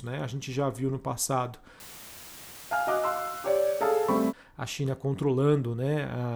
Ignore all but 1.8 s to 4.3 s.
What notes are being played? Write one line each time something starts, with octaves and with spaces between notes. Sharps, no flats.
F5 G#5 F6
F#4 D#5 D6 F#6
F5 C6 E6
G4 C#5 D5
G#4 A4 F5 A5
G3 A3 C4 B5 C#6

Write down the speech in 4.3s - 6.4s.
a China controlando né,